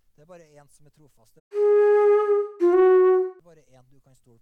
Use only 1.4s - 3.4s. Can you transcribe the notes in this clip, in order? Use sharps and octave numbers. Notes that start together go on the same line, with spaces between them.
G#4
F4
F#4